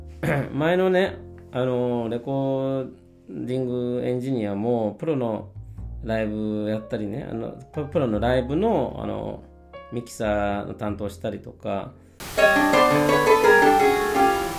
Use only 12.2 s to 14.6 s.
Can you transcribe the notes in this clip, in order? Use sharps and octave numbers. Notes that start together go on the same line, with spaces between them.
G3 C#5 D#5
D4
B3 C5 D5
D3
B3 B4 C#5
B3 A4 B4
G3 G#4 A#4
D4 G4 A4
C#4 F#4 G#4
A3
C#4 F4 G4
E3